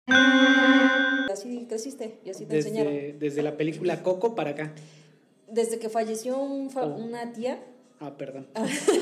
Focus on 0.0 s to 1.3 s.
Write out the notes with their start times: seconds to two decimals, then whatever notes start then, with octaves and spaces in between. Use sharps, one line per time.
0.11 C4 C#4 F#6 G6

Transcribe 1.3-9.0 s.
así creciste y así te enseñaron. Desde, desde la película Coco para acá. Desde que falleció un fa- Oh. una tía Ah, perdón.